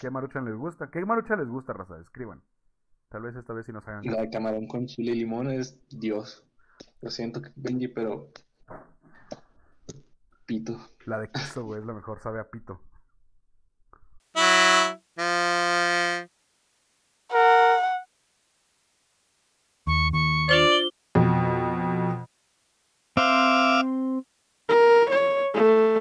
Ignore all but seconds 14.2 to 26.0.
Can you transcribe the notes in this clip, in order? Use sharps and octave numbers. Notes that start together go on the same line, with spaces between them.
F#3 E4
F3
A#4 F#5
D#2 C#6
D#2 C#6
D4 F4 C5 D5
G7
F2 B2
C4 C5 E5 F5 C6 D6
A#4
C#5
A3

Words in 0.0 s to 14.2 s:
qué maruchan les gusta. ¿Qué maruchan les gusta, raza? Escriban. Tal vez esta vez sí nos hagan. La de camarón con chile y limón es Dios. Lo siento, Benji, pero. Pito. La de queso, güey, es la mejor, sabe a pito.